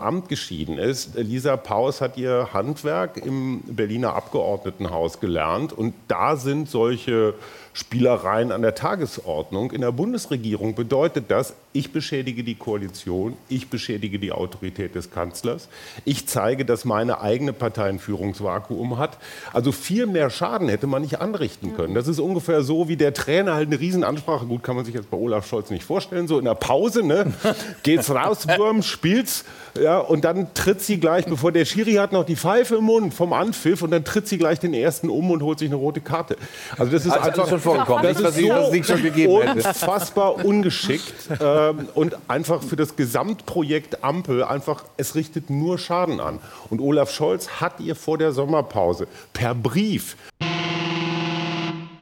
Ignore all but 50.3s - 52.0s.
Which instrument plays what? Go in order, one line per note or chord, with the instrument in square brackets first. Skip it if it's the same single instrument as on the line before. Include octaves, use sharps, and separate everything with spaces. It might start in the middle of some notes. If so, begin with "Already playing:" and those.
[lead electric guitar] E3 F4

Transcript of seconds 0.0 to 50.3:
Amt geschieden ist. Lisa Paus hat ihr Handwerk im Berliner Abgeordnetenhaus gelernt und da sind solche Spielereien an der Tagesordnung. In der Bundesregierung bedeutet das, ich beschädige die Koalition, ich beschädige die Autorität des Kanzlers, ich zeige, dass meine eigene Partei ein Führungsvakuum hat. Also viel mehr Schaden hätte man nicht anrichten können. Das ist ungefähr so, wie der Trainer halt eine Riesenansprache, gut, kann man sich jetzt bei Olaf Scholz nicht vorstellen, so in der Pause, ne, geht's raus, Wurm, spielt's, ja, und dann tritt sie gleich, bevor der Schiri hat noch die Pfeife im Mund vom Anpfiff und dann tritt sie gleich den ersten um und holt sich eine rote Karte. Also das ist Also einfach schon vorgekommen. das Das, ist so nicht schon gegeben hätte. unfassbar ungeschickt ähm, und einfach für das Gesamtprojekt Ampel einfach, es richtet nur Schaden an. Und Olaf Scholz hat ihr vor der Sommerpause per Brief